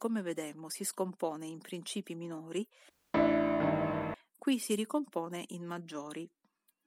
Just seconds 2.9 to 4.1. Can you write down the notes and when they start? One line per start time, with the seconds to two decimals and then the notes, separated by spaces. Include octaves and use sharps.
3.14 A1 D4 E4
3.60 G2 D#3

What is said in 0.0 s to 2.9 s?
come vedemmo si scompone in principi minori,